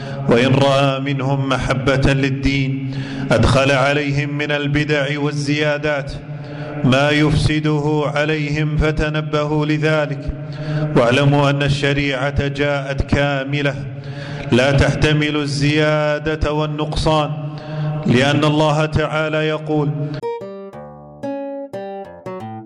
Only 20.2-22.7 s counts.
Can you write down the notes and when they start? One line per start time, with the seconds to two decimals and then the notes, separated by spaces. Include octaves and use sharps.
20.23 A#4
20.41 G3
20.73 D2
21.23 C#4
21.73 G3
22.05 F2
22.26 F#3
22.40 A2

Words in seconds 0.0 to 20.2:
وإن رأى منهم محبة للدين أدخل عليهم من البدع والزيادات ما يفسده عليهم فتنبهوا لذلك. واعلموا أن الشريعة جاءت كاملة. لا تحتمل الزيادة والنقصان لأن الله تعالى يقول